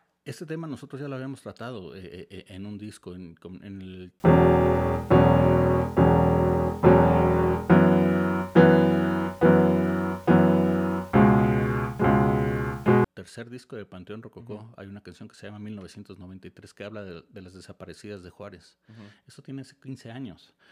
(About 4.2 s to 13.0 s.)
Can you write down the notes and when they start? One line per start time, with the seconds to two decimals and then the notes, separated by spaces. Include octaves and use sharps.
4.24 E1 E2 B2 F#3 C#4
5.11 E1 E2 B2 F#3 C#4
5.97 E1 E2 B2 F#3 C#4
6.83 E1 E2 B2 F#3 C#4
7.70 F#2 E3 B3
8.55 F#2 E3 B3
9.41 F#2 E3 B3
10.27 F#2 E3 B3
11.13 C#2 B2 G#3
11.99 C#2 B2 G#3
12.86 B2 G#3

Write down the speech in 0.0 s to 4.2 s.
Este tema nosotros ya lo habíamos tratado eh, eh, eh, en un disco, en, el